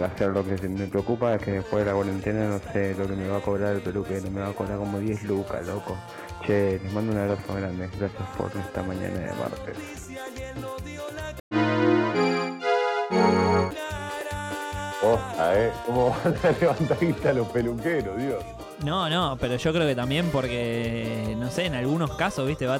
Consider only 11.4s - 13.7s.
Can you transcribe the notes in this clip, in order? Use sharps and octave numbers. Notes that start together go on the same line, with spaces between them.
A2 D#4 F4 B4
F3 C4 G#4 D7
G#4 B4 F5
F#2 F#3 A3 G#4 A#4 C#7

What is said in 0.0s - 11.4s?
qué hacer, lo que me preocupa es que después de la cuarentena no sé lo que me va a cobrar el peluquero, me va a cobrar como 10 lucas, loco. Che, les mando un abrazo grande, gracias por esta mañana de martes.